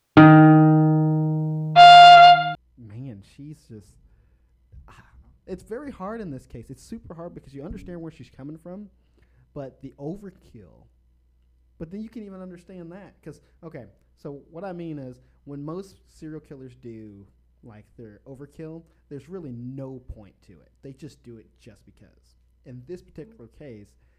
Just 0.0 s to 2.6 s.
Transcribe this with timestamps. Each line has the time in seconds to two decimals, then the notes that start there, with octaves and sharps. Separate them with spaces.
0.17 D#3
1.77 F5